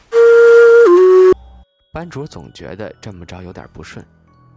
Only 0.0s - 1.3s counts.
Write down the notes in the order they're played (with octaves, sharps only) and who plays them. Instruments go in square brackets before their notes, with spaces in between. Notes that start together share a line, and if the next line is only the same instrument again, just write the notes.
[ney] A#4
F4
F#4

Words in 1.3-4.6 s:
班主总觉得这么着有点不顺，